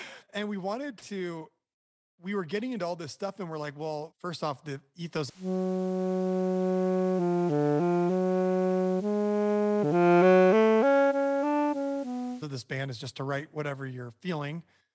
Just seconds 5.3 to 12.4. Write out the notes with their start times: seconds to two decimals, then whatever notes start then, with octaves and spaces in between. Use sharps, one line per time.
5.38 F#3
7.19 F3
7.50 D3
7.80 F3
8.10 F#3
9.01 G#3
9.83 D3
9.92 F3
10.22 F#3
10.53 A3
10.83 C#4
11.13 C#4
11.43 D4
11.74 C#4
12.04 B3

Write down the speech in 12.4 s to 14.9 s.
of this band is just to write whatever you're feeling.